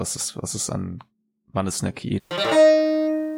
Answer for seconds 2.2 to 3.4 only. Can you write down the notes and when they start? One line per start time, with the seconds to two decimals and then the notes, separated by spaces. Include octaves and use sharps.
2.31 F3
2.38 G3
2.44 A2
2.51 D#4